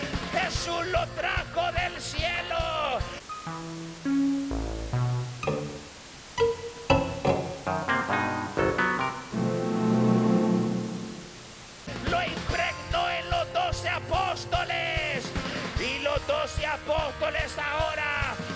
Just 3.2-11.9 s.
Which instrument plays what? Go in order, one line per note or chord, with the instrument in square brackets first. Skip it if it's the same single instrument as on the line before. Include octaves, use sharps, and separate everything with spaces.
[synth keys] D#6
E3
C#4
A1
B2
[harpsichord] D2 D#6
A#4 B5
C4 C#4 E4 B4 A5 B5
C#2 F#3 G#3
[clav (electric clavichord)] F#2 D#3
C3 A#3 C4
G2 B2 G#3 D#4
G1 C2 F#3 A4
F#3 B3
C3 A#4
[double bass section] B2 D#3 F3 F#3 A3 C4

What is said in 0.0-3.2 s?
Jesús lo trajo del cielo,